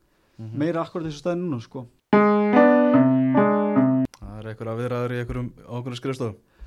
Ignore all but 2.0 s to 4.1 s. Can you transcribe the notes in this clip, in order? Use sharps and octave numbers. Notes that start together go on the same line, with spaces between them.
G#3
B3 D4
C3
G#3 D4
C3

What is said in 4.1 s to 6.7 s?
Það er eitthvað að viðraður í einhverjum ákveðum skrifstofum.